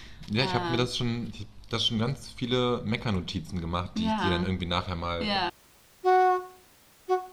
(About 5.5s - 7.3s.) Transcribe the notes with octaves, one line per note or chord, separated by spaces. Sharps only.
F#4
F#4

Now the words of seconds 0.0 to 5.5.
Ja, ich habe Äh. mir das schon, das schon ganz viele Meckernotizen gemacht, die Ja. ich dir dann irgendwie nachher mal Ja.